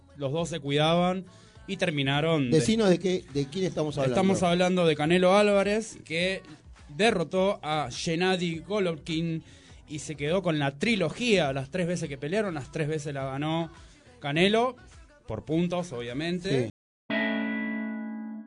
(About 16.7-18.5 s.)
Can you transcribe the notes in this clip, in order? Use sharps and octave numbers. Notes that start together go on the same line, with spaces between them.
A3 C#4 D4 E4 D#5 E5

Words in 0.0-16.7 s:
los dos se cuidaban y terminaron. Decinos de, de, qué, de quién estamos hablando. Estamos hablando de Canelo Álvarez, que derrotó a Gennady Golovkin y se quedó con la trilogía. Las tres veces que pelearon, las tres veces la ganó Canelo. Por puntos, obviamente.